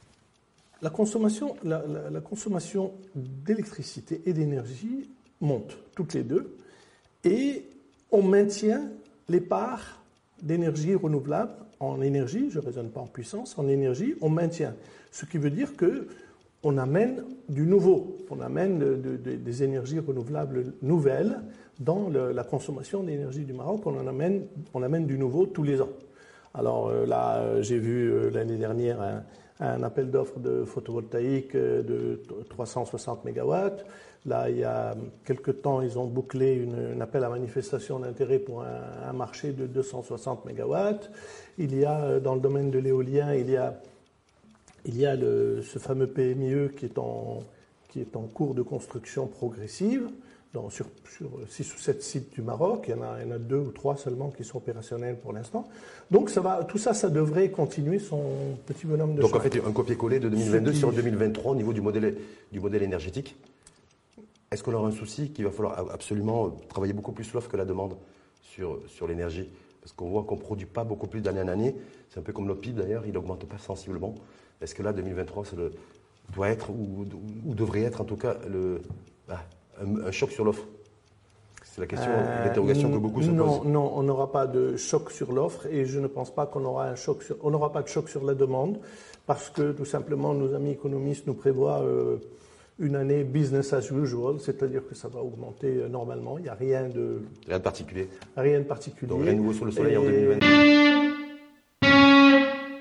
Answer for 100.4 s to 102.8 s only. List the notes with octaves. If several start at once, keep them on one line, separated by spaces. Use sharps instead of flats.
D4
C#4